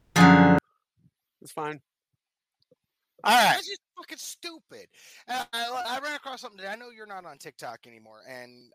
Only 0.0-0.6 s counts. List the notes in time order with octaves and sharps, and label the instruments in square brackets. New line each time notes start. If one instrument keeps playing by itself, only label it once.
[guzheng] F#2 D3 F3 G#4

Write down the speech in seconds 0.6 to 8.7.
It's fine. All right. That's just fucking stupid. Uh, I, I ran across something today. I know you're not on TikTok anymore, and